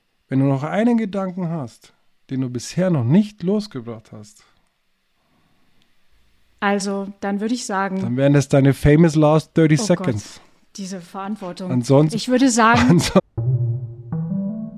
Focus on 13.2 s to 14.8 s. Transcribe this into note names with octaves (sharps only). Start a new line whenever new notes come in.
A#2
C3
A#2
E3
G3
A3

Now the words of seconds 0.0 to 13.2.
wenn du noch einen Gedanken hast, den du bisher noch nicht losgebracht hast, also dann würde ich sagen. Dann wären das deine famous last 30 oh seconds. Gott, diese Verantwortung. Ansonsten, ich würde sagen,